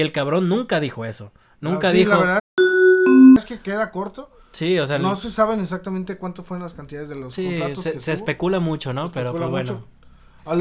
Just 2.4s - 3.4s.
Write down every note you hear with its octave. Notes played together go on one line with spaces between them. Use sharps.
F#4
C4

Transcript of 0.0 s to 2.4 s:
el cabrón nunca dijo eso. Nunca Ah, sí, dijo. La verdad